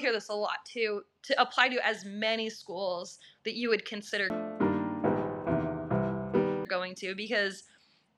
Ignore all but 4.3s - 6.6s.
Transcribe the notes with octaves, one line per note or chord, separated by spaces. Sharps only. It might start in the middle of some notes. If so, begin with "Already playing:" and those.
Already playing: F3 A3 D4
G2 D#3 G3 A#3
A#1 G#2 D#3 G3 B3
E2 C3 D#3
C2 C3 E3
D#3 G3 B3